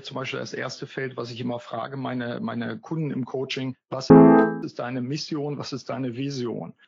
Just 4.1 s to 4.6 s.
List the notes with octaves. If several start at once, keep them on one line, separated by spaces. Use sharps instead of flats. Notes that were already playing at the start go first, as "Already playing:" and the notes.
Already playing: E3 A3 C4 E4 G#4